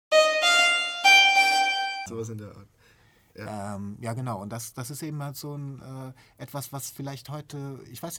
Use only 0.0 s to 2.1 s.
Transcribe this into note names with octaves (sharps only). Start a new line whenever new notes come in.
D#5
F5
G5
G5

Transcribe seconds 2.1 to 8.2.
Sowas in der Art. Ja. Ähm, ja, genau. Und das, das ist eben halt so ein äh, etwas, was vielleicht heute, ich weiß